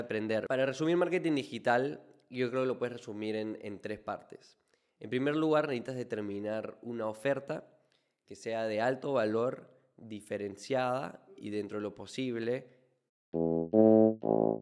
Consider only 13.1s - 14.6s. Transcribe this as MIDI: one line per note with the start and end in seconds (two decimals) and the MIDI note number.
13.33 13.61 40
13.73 14.07 45
14.23 14.50 33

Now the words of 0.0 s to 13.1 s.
aprender. Para resumir marketing digital, yo creo que lo puedes resumir en, en tres partes. En primer lugar, necesitas determinar una oferta que sea de alto valor, diferenciada y dentro de lo posible